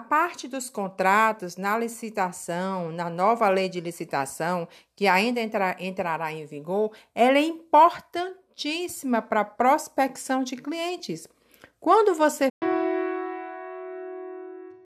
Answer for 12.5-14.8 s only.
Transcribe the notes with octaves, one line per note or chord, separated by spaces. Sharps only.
E4 F#4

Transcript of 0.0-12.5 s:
parte dos contratos na licitação, na nova lei de licitação, que ainda entra, entrará em vigor, ela é importantíssima para a prospecção de clientes. Quando você